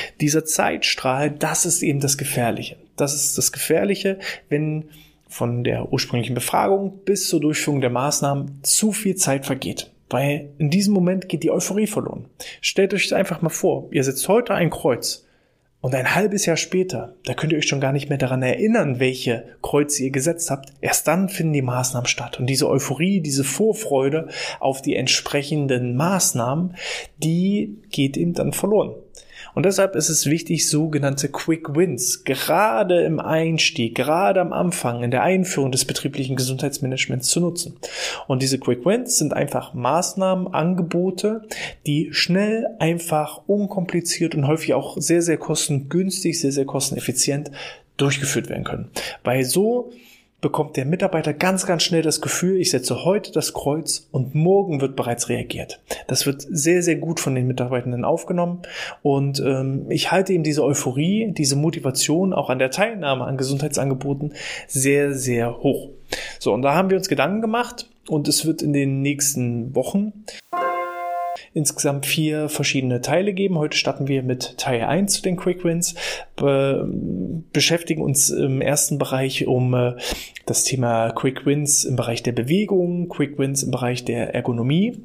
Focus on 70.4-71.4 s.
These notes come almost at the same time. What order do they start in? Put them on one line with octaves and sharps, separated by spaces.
F4 F5 C5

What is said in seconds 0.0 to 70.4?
dieser Zeitstrahl, das ist eben das Gefährliche. Das ist das Gefährliche, wenn von der ursprünglichen Befragung bis zur Durchführung der Maßnahmen zu viel Zeit vergeht. Weil in diesem Moment geht die Euphorie verloren. Stellt euch einfach mal vor, ihr setzt heute ein Kreuz und ein halbes Jahr später, da könnt ihr euch schon gar nicht mehr daran erinnern, welche Kreuze ihr gesetzt habt. Erst dann finden die Maßnahmen statt. Und diese Euphorie, diese Vorfreude auf die entsprechenden Maßnahmen, die geht eben dann verloren. Und deshalb ist es wichtig, sogenannte Quick Wins, gerade im Einstieg, gerade am Anfang, in der Einführung des betrieblichen Gesundheitsmanagements zu nutzen. Und diese Quick Wins sind einfach Maßnahmen, Angebote, die schnell, einfach, unkompliziert und häufig auch sehr, sehr kostengünstig, sehr, sehr kosteneffizient durchgeführt werden können. Weil so bekommt der Mitarbeiter ganz, ganz schnell das Gefühl, ich setze heute das Kreuz und morgen wird bereits reagiert. Das wird sehr, sehr gut von den Mitarbeitenden aufgenommen und ähm, ich halte eben diese Euphorie, diese Motivation auch an der Teilnahme an Gesundheitsangeboten sehr, sehr hoch. So, und da haben wir uns Gedanken gemacht, und es wird in den nächsten Wochen